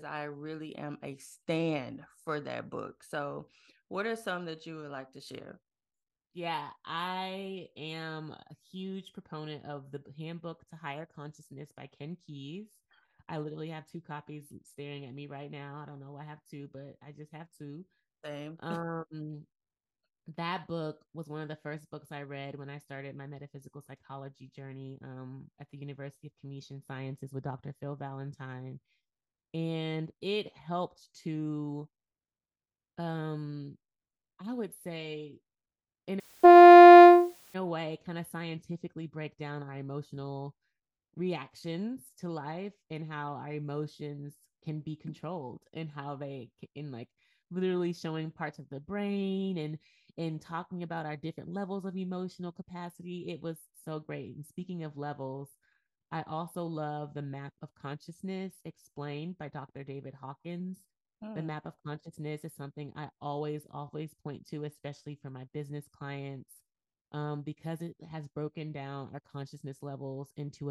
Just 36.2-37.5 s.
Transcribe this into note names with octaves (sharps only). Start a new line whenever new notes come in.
F4